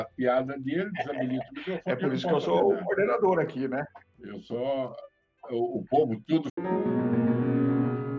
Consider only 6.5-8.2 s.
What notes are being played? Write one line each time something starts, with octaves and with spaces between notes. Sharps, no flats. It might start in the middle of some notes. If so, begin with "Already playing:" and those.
F3
F#3
G#3
B2
A#2
A#2
B2
C#3
C#3
B2
C#3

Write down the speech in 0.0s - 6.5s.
piada dele, desabilita o microfone. É por isso que eu sou o coordenador aqui, né? Eu sou. O, o povo tudo